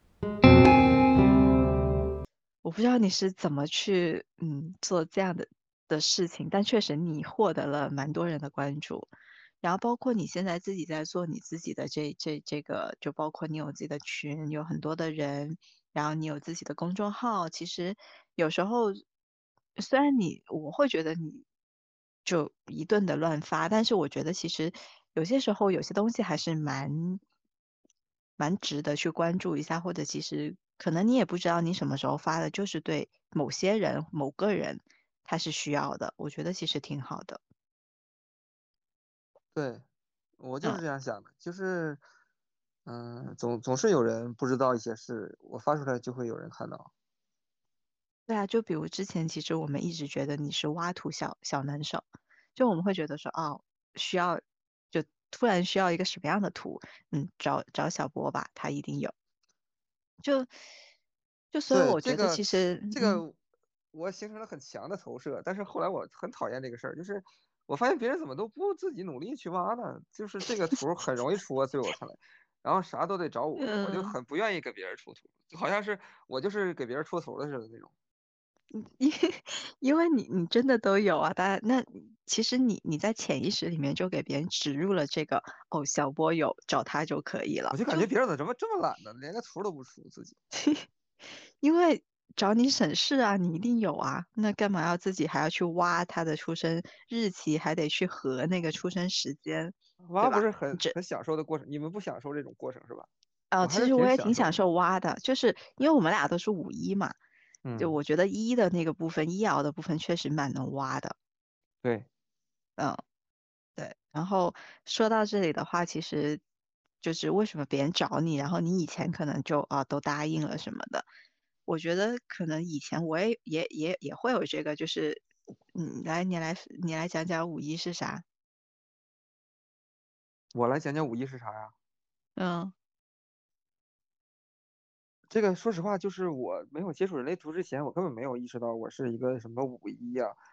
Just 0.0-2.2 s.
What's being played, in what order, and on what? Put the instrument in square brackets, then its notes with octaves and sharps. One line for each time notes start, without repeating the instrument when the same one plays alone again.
[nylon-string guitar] G#3
[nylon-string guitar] F2 B2 F#3 [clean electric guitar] C4
[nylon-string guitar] D#2 F4 G#5
D2 C3 G3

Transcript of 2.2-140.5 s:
我不知道你是怎么去嗯做这样的的事情，但确实你获得了蛮多人的关注，然后包括你现在自己在做你自己的这这这个，就包括你有自己的群，有很多的人，然后你有自己的公众号，其实有时候。虽然你我会觉得你就一顿的乱发，但是我觉得其实有些时候有些东西还是蛮蛮值得去关注一下，或者其实可能你也不知道你什么时候发的，就是对某些人某个人他是需要的，我觉得其实挺好的。对，我就是这样想的，就是嗯，总总是有人不知道一些事，我发出来就会有人看到。对啊，就比如之前，其实我们一直觉得你是挖土小小能手，就我们会觉得说，哦，需要就突然需要一个什么样的图，嗯，找找小波吧，他一定有。就就所以我觉得其实这个我形成了很强的投射，但是后来我很讨厌这个事儿，就是我发现别人怎么都不自己努力去挖呢？就是这个图很容易出啊，对我看来，然后啥都得找我，我就很不愿意给别人出图，就好像是我就是给别人出图的似的那种。因因为你你真的都有啊，大家那其实你你在潜意识里面就给别人植入了这个哦，小波有找他就可以了。我就感觉别人怎么这么懒呢？连个图都不出自己。因为找你省事啊，你一定有啊，那干嘛要自己还要去挖他的出生日期，还得去核那个出生时间？挖不是很很享受的过程？你们不享受这种过程是吧？哦，其实我也挺享受挖的，就是 因为我们俩都是五一嘛。就我觉得一的那个部分，医疗的部分确实蛮能挖的。对，嗯，对。然后说到这里的话，其实就是为什么别人找你，然后你以前可能就啊都答应了什么的。我觉得可能以前我也也也也会有这个，就是嗯，来你来你来讲讲五一是啥？我来讲讲五一是啥呀？嗯这个说实话，就是我没有接触人类图之前，我根本没有意识到我是一个什么五一呀。